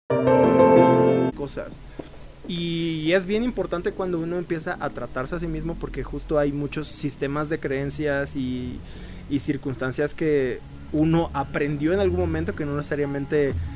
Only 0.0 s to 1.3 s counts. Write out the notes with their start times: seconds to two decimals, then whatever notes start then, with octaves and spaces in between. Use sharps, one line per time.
0.10 C3 A#4 D5
0.27 A4 C5
0.43 F3 A3 A4 C5
0.59 A4 C5
0.76 C3 F4 A4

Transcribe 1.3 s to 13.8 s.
cosas. Y es bien importante cuando uno empieza a tratarse a sí mismo porque justo hay muchos sistemas de creencias y y circunstancias que uno aprendió en algún momento que no necesariamente